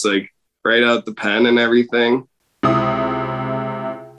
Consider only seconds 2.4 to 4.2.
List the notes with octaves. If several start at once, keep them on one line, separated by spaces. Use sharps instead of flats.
C#2 C3 E4 D#6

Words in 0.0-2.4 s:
like right out the pen and everything.